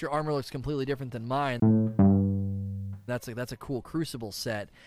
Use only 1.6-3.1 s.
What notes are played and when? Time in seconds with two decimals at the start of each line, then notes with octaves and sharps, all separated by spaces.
1.62 A2
1.99 G2